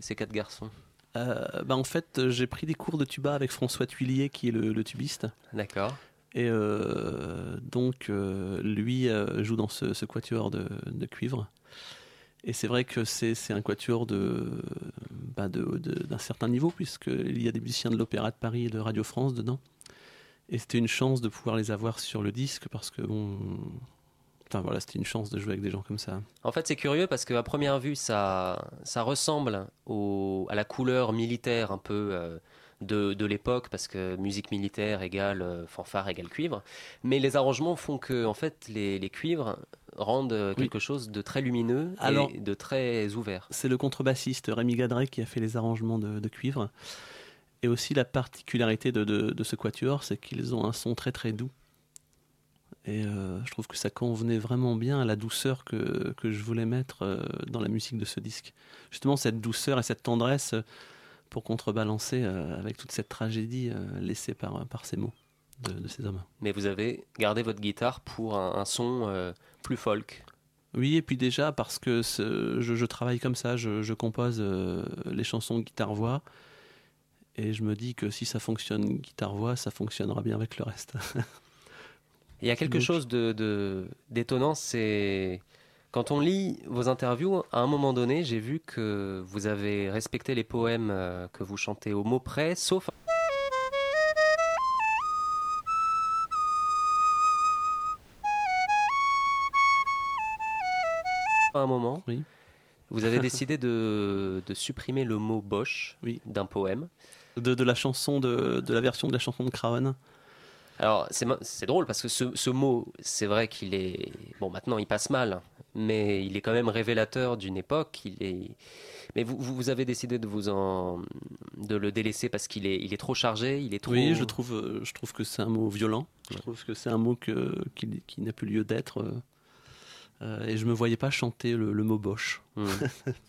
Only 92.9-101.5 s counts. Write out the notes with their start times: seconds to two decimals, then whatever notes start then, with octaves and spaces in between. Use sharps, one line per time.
93.07 E5
93.29 C#5
93.50 C5
93.71 C#5
93.93 D#5
94.15 D#5
94.37 E5
94.57 C6
94.79 A5
95.01 D#6
95.66 E6
96.31 E6
96.35 D#6
98.24 G#5
98.46 F#5
98.68 G#5
98.89 C#6
99.53 C#6
99.86 C#6
100.18 A5
100.39 A5
100.61 F#5
100.83 E5
101.04 F#5
101.26 A5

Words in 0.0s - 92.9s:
ces quatre garçons? Euh, bah en fait, j'ai pris des cours de tuba avec François Tuillier, qui est le, le tubiste. D'accord. Et euh, donc, euh, lui euh, joue dans ce, ce quatuor de, de, cuivre. Et c'est vrai que c'est un quatuor de, bah de, d'un certain niveau, puisqu'il y a des musiciens de l'Opéra de Paris et de Radio France dedans. Et c'était une chance de pouvoir les avoir sur le disque, parce que bon. Enfin voilà, c'était une chance de jouer avec des gens comme ça. En fait, c'est curieux parce qu'à première vue, ça, ça ressemble au, à la couleur militaire un peu de, l'époque, parce que musique militaire égale euh, fanfare égale cuivre. Mais les arrangements font que, en fait, les, cuivres rendent euh, quelque chose de très lumineux et de très ouvert. C'est le contrebassiste Rémi Gadret qui a fait les arrangements de, cuivre. Et aussi la particularité de, ce quatuor, c'est qu'ils ont un son très très doux. Et euh, je trouve que ça convenait vraiment bien à la douceur que, que je voulais mettre dans la musique de ce disque. Justement, cette douceur et cette tendresse, pour contrebalancer euh, avec toute cette tragédie euh, laissée par, par ces mots de, ces hommes. Mais vous avez gardé votre guitare pour un, son euh, plus folk oui, et puis déjà parce que je, je, travaille comme ça, je, je compose les chansons guitare-voix, et je me dis que si ça fonctionne guitare-voix, ça fonctionnera bien avec le reste. Il y a quelque chose de d'étonnant, c'est quand on lit vos interviews, à un moment donné, j'ai vu que vous avez respecté les poèmes euh, que vous chantez au mot près, sauf